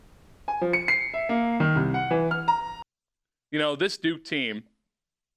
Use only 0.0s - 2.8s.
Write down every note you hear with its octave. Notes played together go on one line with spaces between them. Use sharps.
G#5
F3
C#7
C7
E5
A#3
D#3
C2
F#5
E3
F6
A#5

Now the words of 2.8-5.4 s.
you know this Duke team